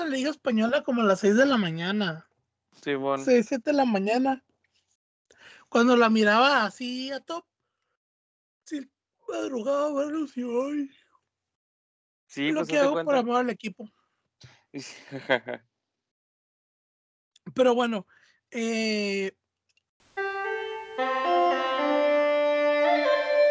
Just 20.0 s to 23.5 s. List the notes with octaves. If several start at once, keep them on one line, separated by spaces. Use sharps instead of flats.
G4
A4
C4
F4
C4
D4
F5
D5
C5
D5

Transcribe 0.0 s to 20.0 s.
la Liga Española como a las 6 de la mañana. Sí, bueno. 6, 7 de la mañana. Cuando la miraba así a top, sí, madrugada, bueno, sí, hoy. Sí, lo pues, que hago por amor al equipo. Pero bueno, eh,